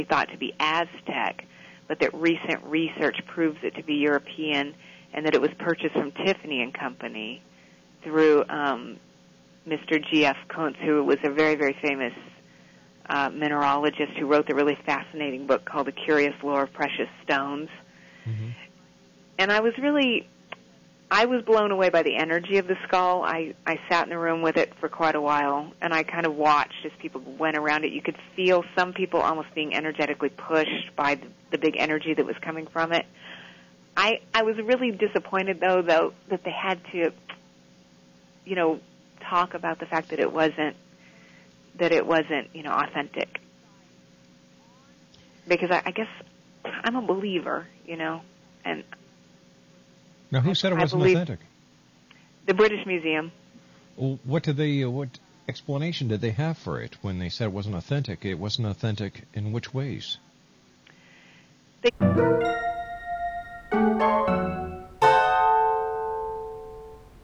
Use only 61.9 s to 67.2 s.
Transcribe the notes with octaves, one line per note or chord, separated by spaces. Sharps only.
G2 B2 E3 F#3 D5
B2 E4 A#4 B4
F5 A#6
A3 G4 G#4 F#5
A4 C#5 D#5 C6 C#6
E2 F#3 F#5 E6
A4 C5 D#5 F#5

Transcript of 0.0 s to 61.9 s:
thought to be Aztec, but that recent research proves it to be European, and that it was purchased from Tiffany and Company through um, Mr. G.F. Kunz, who was a very, very famous uh, mineralogist who wrote the really fascinating book called The Curious Lore of Precious Stones. Mm-hmm. And I was really I was blown away by the energy of the skull. I, I sat in the room with it for quite a while, and I kind of watched as people went around it. You could feel some people almost being energetically pushed by the, the big energy that was coming from it. I I was really disappointed though, though that they had to, you know, talk about the fact that it wasn't that it wasn't you know authentic. Because I, I guess I'm a believer, you know, and Now, who said it wasn't authentic? the British Museum. Well, What did they? uh, What explanation did they have for it when they said it wasn't authentic? It wasn't authentic in which ways? They